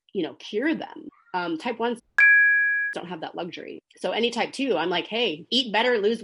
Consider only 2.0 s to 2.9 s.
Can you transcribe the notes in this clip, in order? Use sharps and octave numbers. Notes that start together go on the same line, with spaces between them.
G#6 D7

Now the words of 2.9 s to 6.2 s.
don't have that luxury. So any type two, I'm like, hey, eat better, lose